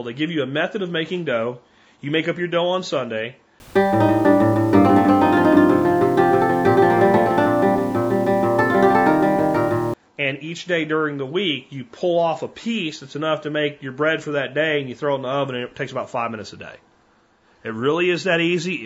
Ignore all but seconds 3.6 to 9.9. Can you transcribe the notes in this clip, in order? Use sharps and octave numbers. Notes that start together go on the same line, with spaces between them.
G3 G4
A2
D#4
A2
G3 D4
A2
A2
G2 A#3
G2 C4
A3
G2 C4
F3 D#4
F3 F4
D#4
G2 F4
C3
F3
C3
F3 G4
C3
A4
F3
A#2 G4
G4
F3
A#3
A#2 G3
F3 A3
F3 C4
D4
A#2
G3
G3
A#2
G3
G3
A#2
C3 A4
G3 F4
G4
G3 A4
D#3 A#4
G3
D#3
A#2 A#4
A#2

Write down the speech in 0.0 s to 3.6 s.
They give you a method of making dough. You make up your dough on Sunday